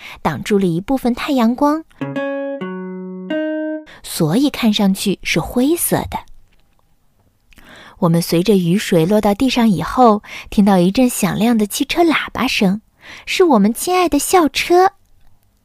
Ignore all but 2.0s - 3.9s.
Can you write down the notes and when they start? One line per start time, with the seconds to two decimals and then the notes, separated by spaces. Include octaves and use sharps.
2.01 C#3
2.16 C#4
2.61 F#3
3.30 D#4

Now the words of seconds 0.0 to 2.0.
挡住了一部分太阳光，